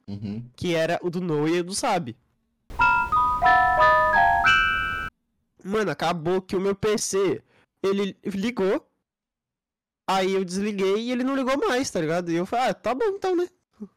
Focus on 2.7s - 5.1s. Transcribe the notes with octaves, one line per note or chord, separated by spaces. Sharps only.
A#5 B5 F6 E7
B5 D#6
F5 F#5 B5 E6 A6
D#5 B5 D#6 A6
F5 G5 A5 A#5 G#6
E6 F#6 G6 D7 E7 F#7